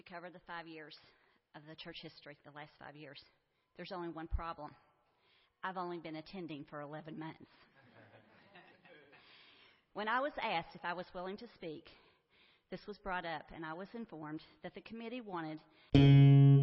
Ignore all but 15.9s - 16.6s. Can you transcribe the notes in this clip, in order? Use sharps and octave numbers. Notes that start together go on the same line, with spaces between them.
C#3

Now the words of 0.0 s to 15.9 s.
to cover the five years of the church history, the last five years. There's only one problem. I've only been attending for 11 months. when I was asked if I was willing to speak, this was brought up, and I was informed that the committee wanted